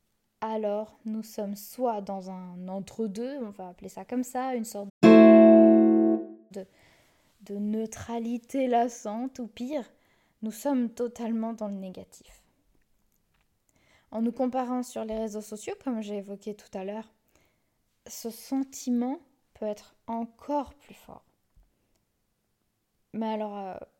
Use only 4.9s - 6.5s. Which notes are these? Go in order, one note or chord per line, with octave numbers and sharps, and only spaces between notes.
A3 E4 F#4 C5